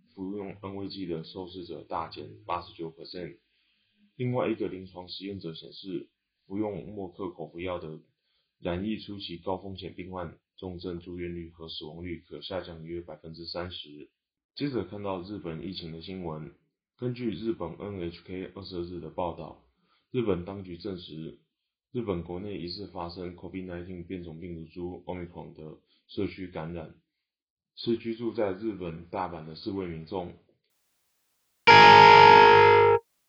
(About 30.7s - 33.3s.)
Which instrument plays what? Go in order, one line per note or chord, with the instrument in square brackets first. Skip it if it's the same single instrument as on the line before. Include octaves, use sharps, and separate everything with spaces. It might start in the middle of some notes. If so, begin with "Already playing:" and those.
[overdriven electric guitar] G#4 A#4